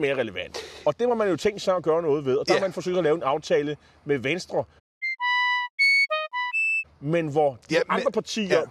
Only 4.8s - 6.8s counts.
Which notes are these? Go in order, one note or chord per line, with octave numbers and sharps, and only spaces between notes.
C7
B5
C#7
D#5
B5
E7